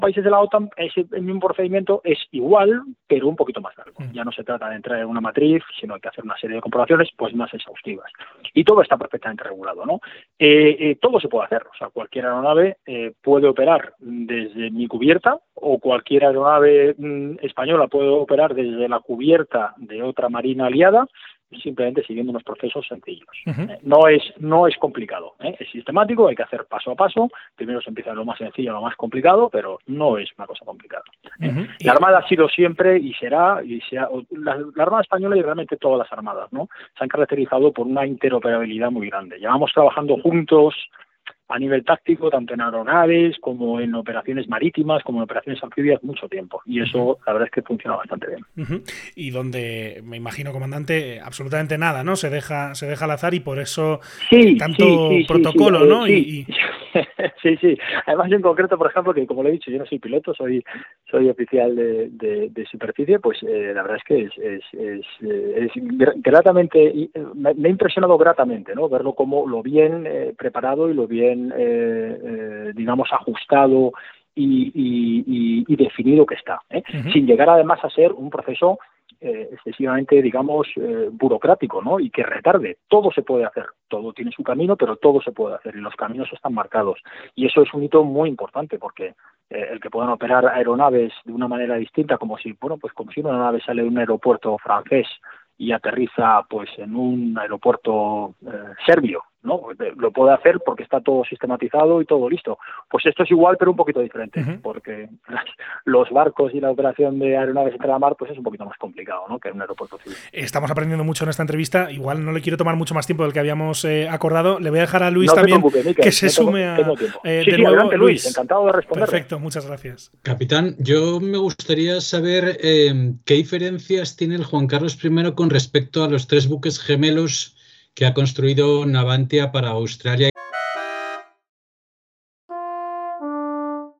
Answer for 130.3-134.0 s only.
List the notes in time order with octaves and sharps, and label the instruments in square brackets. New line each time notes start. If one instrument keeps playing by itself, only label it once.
[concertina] F4 C#5
D#5 E5 F#5 F#6
E4 G4 D#5 F5 D#6
[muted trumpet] F4
D4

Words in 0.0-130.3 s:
países de la OTAN, ese mismo procedimiento es igual, pero un poquito más largo. Ya no se trata de entrar en una matriz, sino hay que hacer una serie de comprobaciones pues más exhaustivas. Y todo está perfectamente regulado, ¿no? todo se puede hacer, o sea, cualquier aeronave puede operar desde mi cubierta o cualquier aeronave mm, española puede operar desde la cubierta de otra marina aliada simplemente siguiendo unos procesos sencillos. Eh, no es no es complicado, ¿eh? es sistemático, hay que hacer paso a paso. Primero se empieza lo más sencillo, lo más complicado, pero no es una cosa complicada. ¿eh? La Armada ha sido siempre y será y sea la, la, Armada española y realmente todas las armadas, ¿no? Se han caracterizado por una interoperabilidad muy grande. Llevamos trabajando juntos a nivel táctico, tanto en aeronaves como en operaciones marítimas, como en operaciones anfibias, mucho tiempo. Y eso, la verdad es que funciona bastante bien. Y donde, me imagino, comandante, absolutamente nada, ¿no? Se deja, se deja al azar y por eso tanto protocolo, ¿no? y, sí, sí. Además, en concreto, por ejemplo, que como le he dicho, yo no soy piloto, soy soy oficial de, de, superficie, pues eh, la verdad es que es, es, es, eh, gratamente, eh, me, ha impresionado gratamente, ¿no? Verlo como lo bien preparado y lo bien, digamos, ajustado y, y, y, definido que está, sin llegar además a ser un proceso eh, excesivamente, digamos, eh, burocrático, ¿no? Y que retarde. Todo se puede hacer, todo tiene su camino, pero todo se puede hacer y los caminos están marcados. Y eso es un hito muy importante porque eh, el que puedan operar aeronaves de una manera distinta, como si, bueno, pues como si una nave sale de un aeropuerto francés y aterriza pues en un aeropuerto serbio ¿no? Lo puede hacer porque está todo sistematizado y todo listo. Pues esto es igual, pero un poquito diferente, porque los barcos y la operación de aeronaves en la mar, pues es un poquito más complicado, ¿no? Que en un aeropuerto civil. Estamos aprendiendo mucho en esta entrevista. Igual no le quiero tomar mucho más tiempo del que habíamos eh, acordado. Le voy a dejar a Luis también que se sume a. Eh, de nuevo, Luis, encantado de responder. Perfecto, muchas gracias. Capitán, yo me gustaría saber eh, qué diferencias tiene el Juan Carlos I con respecto a los tres buques gemelos que ha construido Navantia para Australia